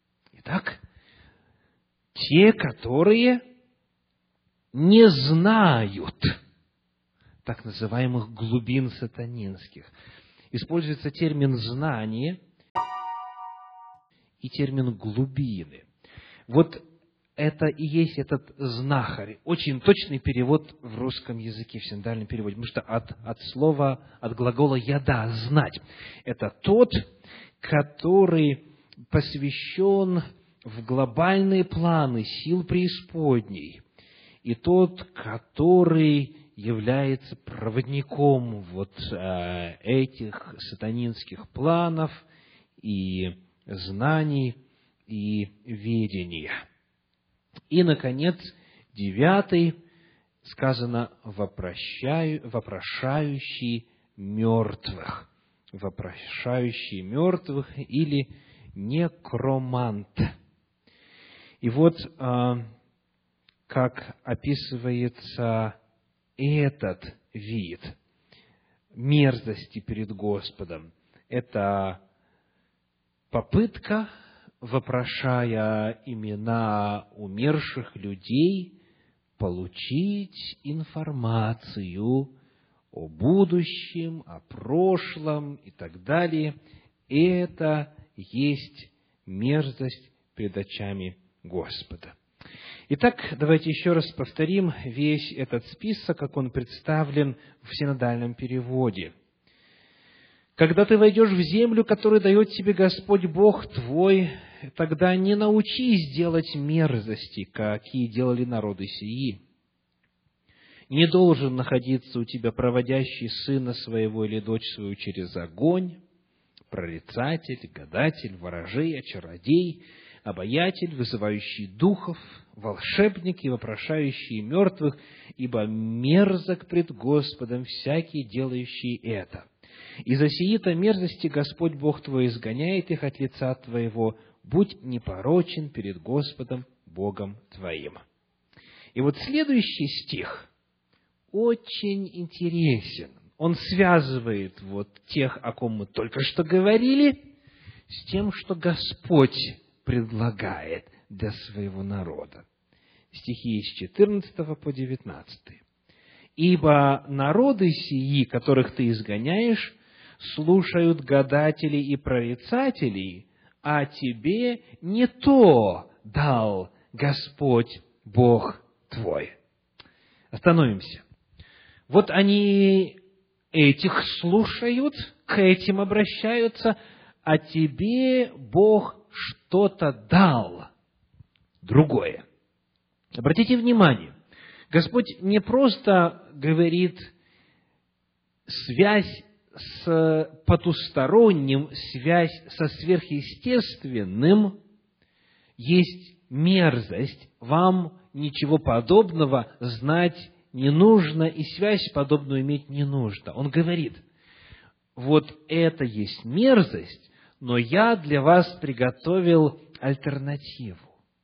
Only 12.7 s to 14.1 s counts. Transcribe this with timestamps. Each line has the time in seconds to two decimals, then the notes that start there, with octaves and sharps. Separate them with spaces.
12.75 F#5 A#5 B5 D6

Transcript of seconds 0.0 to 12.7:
Итак, те, которые не знают так называемых глубин сатанинских. Используется термин «знание»